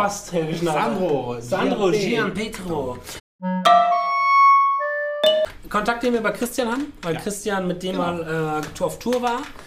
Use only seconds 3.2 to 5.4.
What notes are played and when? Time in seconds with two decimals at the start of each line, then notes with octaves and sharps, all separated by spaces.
3.42 F#3
3.65 E5 F5 D6 E6
3.92 C#6
4.80 D5
5.24 D#5 F#7